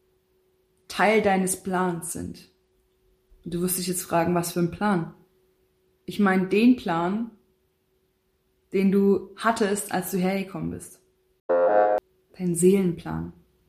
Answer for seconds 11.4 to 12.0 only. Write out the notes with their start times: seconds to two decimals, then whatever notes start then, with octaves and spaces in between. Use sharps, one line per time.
11.49 F2
11.67 G#2